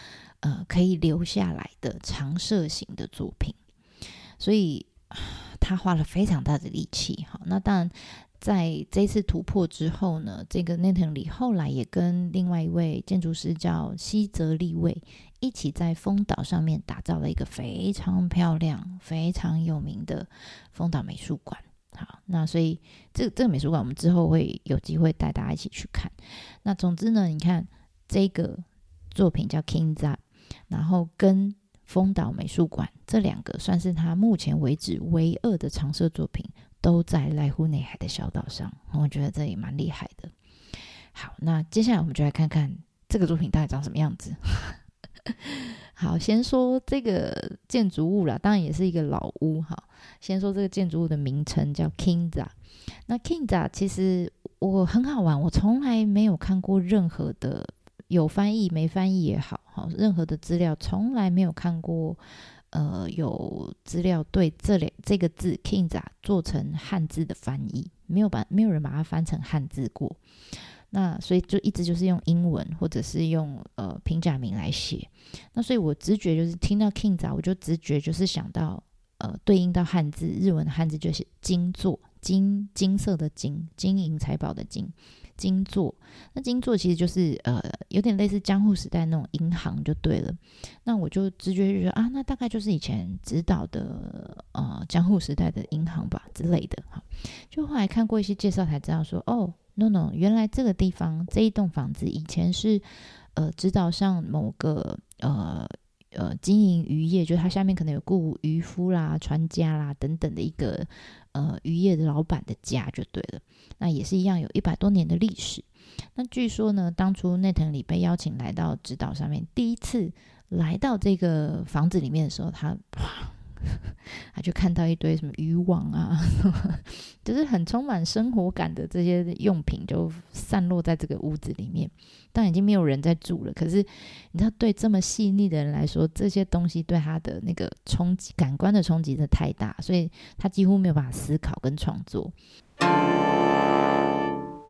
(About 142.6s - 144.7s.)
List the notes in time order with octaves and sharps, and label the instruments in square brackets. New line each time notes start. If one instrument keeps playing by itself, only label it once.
[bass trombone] C#2 [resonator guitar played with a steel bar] D3 F3 [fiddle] A4 D5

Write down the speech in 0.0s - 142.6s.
呃可以留下来的长设型的作品，所以他花了非常大的力气哈，那当然。在这次突破之后呢，这个内藤里后来也跟另外一位建筑师叫西泽立卫一起在丰岛上面打造了一个非常漂亮、非常有名的丰岛美术馆。好，那所以这这个美术馆我们之后会有机会带大家一起去看。那总之呢，你看这个 作品叫 King z a 然后跟丰岛美术馆这两个算是他目前为止唯二的常设作品。都在濑户内海的小岛上，我觉得这也蛮厉害的。好，那接下来我们就来看看这个作品大概长什么样子。好，先说这个建筑物啦，当然也是一个老屋。哈，先说这个建筑物的名称叫 Kingza，。那 Kingza 其实我很好玩，我从来没有看过任何的 有翻译没翻译也好，好任何的资料，从来没有看过。呃，有资料对这两这个字 “king” 啊做成汉字的翻译，没有把没有人把它翻成汉字过。那所以就一直就是用英文或者是用呃平假名来写。那所以我直觉就是听到 “king” 啊，我就直觉就是想到 呃对应到汉字，日文的汉字就是金座，金金色的金，金银财宝的金。金座，那金座其实就是呃，有点类似江户时代那种银行就对了。那我就直觉就觉得啊，那大概就是以前指导的呃江户时代的银行吧之类的哈。就后来看过一些介绍才知道说，哦，no no，原来这个地方这一栋房子以前是 呃指导上某个呃。呃，经营渔业，就它下面可能有雇渔夫啦、船家啦等等的一个呃渔业的老板的家就对了。那也是一样，有一百多年的历史。那据说呢，当初内藤里被邀请来到指导上面，第一次来到这个房子里面的时候，他哇他 就看到一堆什么渔网啊，就是很充满生活感的这些用品，就散落在这个屋子里面。但已经没有人在住了。可是你知道，对这么细腻的人来说，这些东西对他的那个冲击、感官的冲击的太大，所以他几乎没有办法思考跟创作。